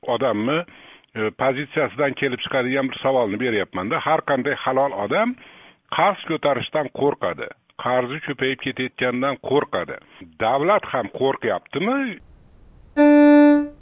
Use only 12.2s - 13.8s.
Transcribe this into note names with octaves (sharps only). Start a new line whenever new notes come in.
D4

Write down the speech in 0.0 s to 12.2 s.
odamni e, pozitsiyasidan kelib chiqadigan bir savolni beryapmanda. Har qanday halol odam qarz ko'tarishdan qo'rqadi. Qarzi ko'payib ketayotganidan qo'rqadi. Davlat ham qo'rqyaptimi